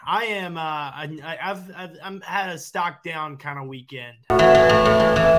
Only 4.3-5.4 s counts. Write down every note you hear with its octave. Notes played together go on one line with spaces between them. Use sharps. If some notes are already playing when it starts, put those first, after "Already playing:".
Already playing: A2 F#4
E3
E3
A2
A2
E3
E3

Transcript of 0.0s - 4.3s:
I am. Uh, I, have I've, I've had a stock down kind of weekend.